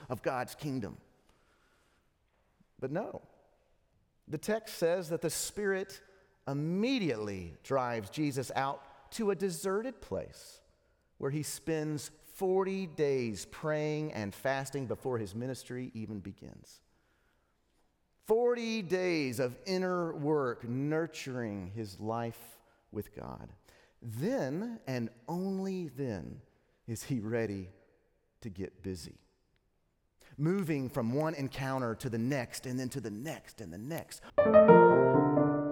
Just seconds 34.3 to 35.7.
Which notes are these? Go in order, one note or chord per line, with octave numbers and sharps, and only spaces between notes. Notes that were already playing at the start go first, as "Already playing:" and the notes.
D5
A3
D#5
F3 A#4
C3
D3
D4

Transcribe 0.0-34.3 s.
of God's kingdom. But no, the text says that the Spirit immediately drives Jesus out to a deserted place where he spends 40 days praying and fasting before his ministry even begins. 40 days of inner work nurturing his life with God. Then and only then is he ready to get busy moving from one encounter to the next and then to the next and the next.